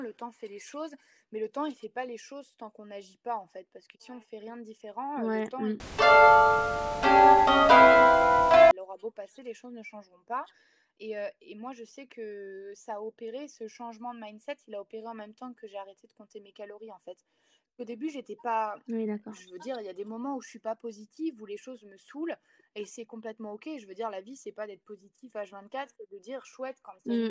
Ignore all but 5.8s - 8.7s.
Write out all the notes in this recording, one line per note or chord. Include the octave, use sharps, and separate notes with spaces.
A4 D5 F5
C#4 D4 G4 G#5
C#4 D#5
C4 E4 B4 F5
E4 F4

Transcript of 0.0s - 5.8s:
Le temps fait les choses, mais le temps il fait pas les choses tant qu'on n'agit pas en fait, parce que si on fait rien de différent, le temps mm.